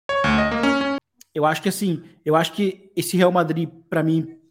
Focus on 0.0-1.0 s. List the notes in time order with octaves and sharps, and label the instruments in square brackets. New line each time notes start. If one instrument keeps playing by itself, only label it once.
[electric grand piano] C#5
D2
D#5
A#3
C#4
C#4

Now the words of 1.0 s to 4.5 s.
eu acho que assim, eu acho que esse Real Madrid, para mim,